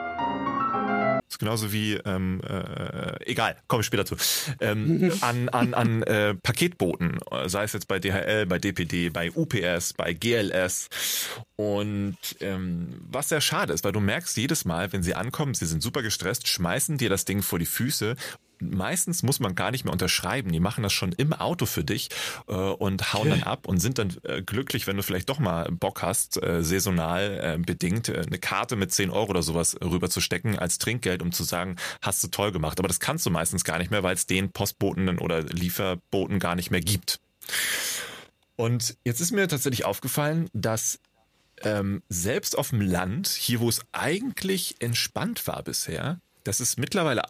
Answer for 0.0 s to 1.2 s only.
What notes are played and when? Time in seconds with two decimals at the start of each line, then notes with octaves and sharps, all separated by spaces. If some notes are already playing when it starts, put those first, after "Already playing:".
Already playing: E2 F5
0.18 C#3 G3 C4 A#5
0.46 A#2 C#6
0.60 E6
0.73 G#3 C4 G5
0.88 F5
1.01 C3 E5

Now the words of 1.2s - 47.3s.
Genauso wie, ähm, äh, egal, komme ich später zu. Ähm, an an, an äh, Paketboten, sei es jetzt bei DHL, bei DPD, bei UPS, bei GLS. Und ähm, was sehr schade ist, weil du merkst jedes Mal, wenn sie ankommen, sie sind super gestresst, schmeißen dir das Ding vor die Füße meistens muss man gar nicht mehr unterschreiben. Die machen das schon im Auto für dich äh, und hauen dann ab und sind dann äh, glücklich, wenn du vielleicht doch mal Bock hast, äh, saisonal äh, bedingt äh, eine Karte mit 10 Euro oder sowas rüberzustecken als Trinkgeld, um zu sagen, hast du toll gemacht. Aber das kannst du meistens gar nicht mehr, weil es den Postboten oder Lieferboten gar nicht mehr gibt. Und jetzt ist mir tatsächlich aufgefallen, dass ähm, selbst auf dem Land, hier wo es eigentlich entspannt war bisher, das ist mittlerweile